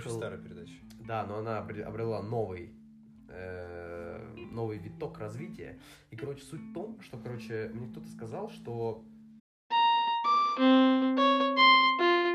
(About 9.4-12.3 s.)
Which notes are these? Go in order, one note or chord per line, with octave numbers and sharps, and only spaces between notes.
A#5
D6
C4
C#5
C6
F4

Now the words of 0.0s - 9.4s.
Это очень старая передача. Да, но она обре- обрела новый э, новый виток развития. И, короче, суть в том, что, короче, мне кто-то сказал, что,